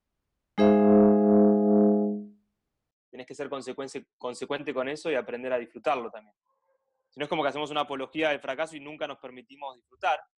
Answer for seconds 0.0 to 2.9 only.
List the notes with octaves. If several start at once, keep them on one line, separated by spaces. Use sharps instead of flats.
G#3 D#4 G#4 C5 E5 F5